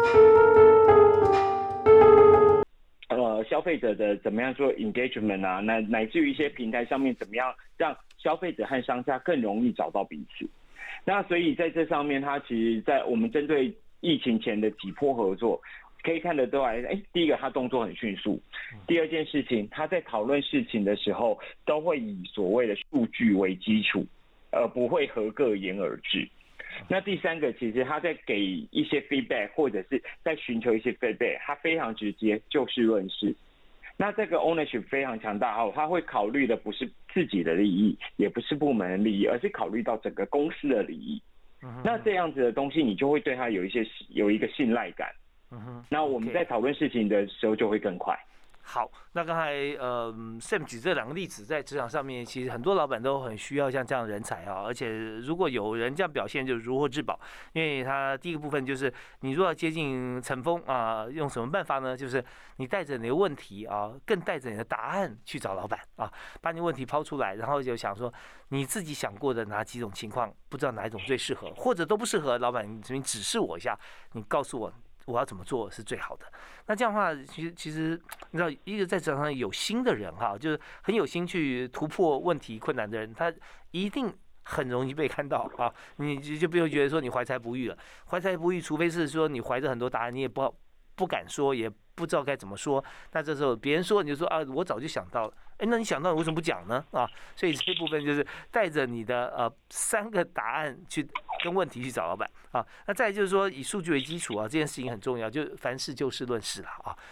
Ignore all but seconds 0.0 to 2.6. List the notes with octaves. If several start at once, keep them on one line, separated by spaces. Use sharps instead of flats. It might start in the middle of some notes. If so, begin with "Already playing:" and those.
Already playing: A#4
A4
A#4
A4
G#4
G4
A4
G#4
G#4
G#4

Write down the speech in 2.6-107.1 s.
呃，消费者的怎么样做 engagement 啊，乃乃至于一些平台上面怎么样让消费者和商家更容易找到彼此。那所以在这上面，他其实，在我们针对疫情前的几波合作，可以看得出来，哎，第一个他动作很迅速，第二件事情他在讨论事情的时候，都会以所谓的数据为基础，而不会合个言而至。那第三个，其实他在给一些 feedback，或者是在寻求一些 feedback，他非常直接，就事论事。那这个 ownership 非常强大哦，他会考虑的不是自己的利益，也不是部门的利益，而是考虑到整个公司的利益。那这样子的东西，你就会对他有一些有一个信赖感。那我们在讨论事情的时候就会更快。好，那刚才呃，Sam 举这两个例子，在职场上面，其实很多老板都很需要像这样的人才啊。而且如果有人这样表现，就如获至宝。因为他第一个部分就是，你如果要接近成风啊，用什么办法呢？就是你带着你的问题啊，更带着你的答案去找老板啊，把你问题抛出来，然后就想说你自己想过的哪几种情况，不知道哪一种最适合，或者都不适合，老板你这边指示我一下，你告诉我。我要怎么做是最好的？那这样的话，其实其实你知道，一个在职场上有心的人哈，就是很有心去突破问题困难的人，他一定很容易被看到啊。你就不用觉得说你怀才不遇了，怀才不遇，除非是说你怀着很多答案，你也不好不敢说，也不知道该怎么说。那这时候别人说，你就说啊，我早就想到了。哎，那你想到为什么不讲呢？啊，所以这部分就是带着你的呃三个答案去跟问题去找老板啊。那再就是说以数据为基础啊，这件事情很重要，就凡事就事论事了啊，